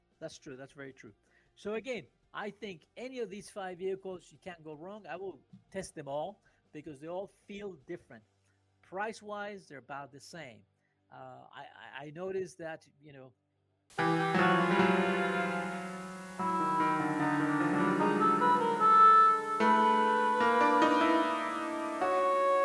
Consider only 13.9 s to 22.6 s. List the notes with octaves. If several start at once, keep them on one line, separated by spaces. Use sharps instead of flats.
E3 G4
G4
F#3
F3 F#4
F4
G3
F#3
F#3 E4
D#3
D#3
D3
D3 D#4
D#3
D4
F3
F#3 D4
G3
G#3 D#4
A4
B4
A#4
A4
A3 B4
A#3
D4
D#4
E4
F#4 C#5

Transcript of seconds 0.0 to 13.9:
That's true. That's very true. So again, I think any of these five vehicles you can't go wrong. I will test them all because they all feel different. Price wise, they're about the same. Uh, I, I I noticed that you know,